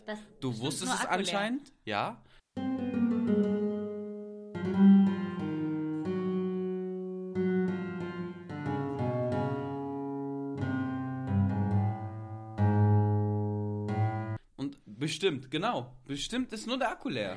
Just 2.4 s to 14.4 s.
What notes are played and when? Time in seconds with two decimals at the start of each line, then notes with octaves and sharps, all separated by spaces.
2.57 C4
2.78 B3
2.94 A#3
3.11 A3
3.27 G#3
3.43 G#3
4.55 F3
4.65 F#3
4.74 G3
5.06 F3
5.39 D#3
6.05 F#3
7.35 F#3
7.68 F3
8.00 F3
8.49 D3
8.66 C#3
8.99 B2
9.32 C#3
10.57 C#3
10.61 C3
11.27 G2
11.49 G#2
11.71 A2
12.58 G#2
13.88 A2